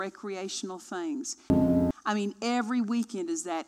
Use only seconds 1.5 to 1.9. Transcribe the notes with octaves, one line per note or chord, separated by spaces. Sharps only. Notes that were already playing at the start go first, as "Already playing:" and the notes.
Already playing: F2 C#3 G#3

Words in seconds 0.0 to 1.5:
recreational things.